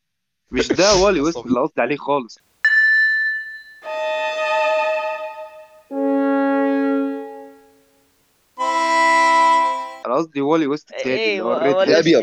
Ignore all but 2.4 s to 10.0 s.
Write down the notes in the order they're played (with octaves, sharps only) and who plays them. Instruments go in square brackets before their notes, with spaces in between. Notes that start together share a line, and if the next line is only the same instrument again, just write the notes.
[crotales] A6
[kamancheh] D#5 A5
[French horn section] C#4 A4
[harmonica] C4 E4 B5